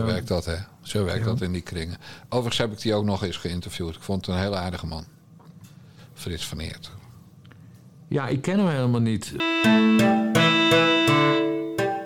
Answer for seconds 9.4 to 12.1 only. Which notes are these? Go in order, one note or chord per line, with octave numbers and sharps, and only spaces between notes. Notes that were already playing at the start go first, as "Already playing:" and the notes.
Already playing: E4
A3
G3
E3 E4
E3
D3
G3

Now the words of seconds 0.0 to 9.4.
werkt dat, hè. Zo werkt dat in die kringen. Overigens heb ik die ook nog eens geïnterviewd. Ik vond het een hele aardige man. Frits van Eert. Ja, ik ken hem helemaal niet.